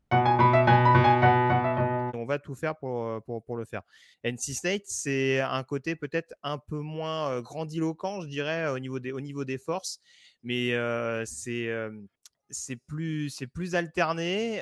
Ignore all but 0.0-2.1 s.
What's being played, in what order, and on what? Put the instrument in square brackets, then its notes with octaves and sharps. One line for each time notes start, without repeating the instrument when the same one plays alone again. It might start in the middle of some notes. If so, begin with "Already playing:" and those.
[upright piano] B2 F#5
G#5
B2 B5
E5
B2 G#5
B5
B2
G#5
B2 F#5
B2 F#5
E5
B2 D#5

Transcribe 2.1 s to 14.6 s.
on va tout faire pour, pour, pour le faire. NC State, c'est un côté peut-être un peu moins grandiloquent, je dirais, au niveau des, au niveau des forces, mais c'est c'est plus, c'est plus alterné.